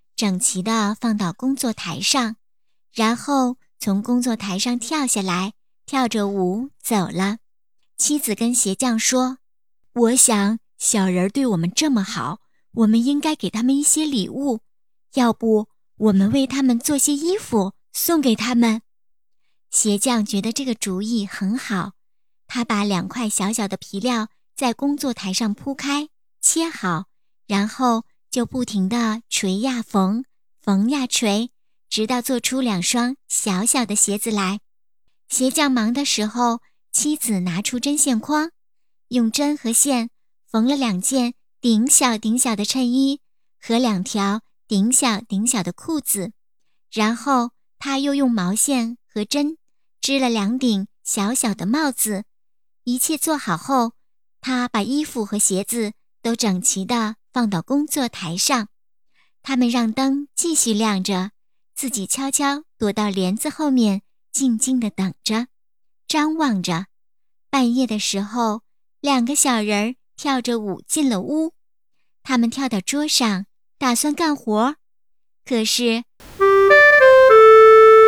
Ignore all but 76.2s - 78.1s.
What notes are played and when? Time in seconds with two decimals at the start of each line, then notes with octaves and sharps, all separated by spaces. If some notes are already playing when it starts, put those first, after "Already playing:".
76.41 G4
76.70 D5
76.92 D5
77.01 C5
77.30 A4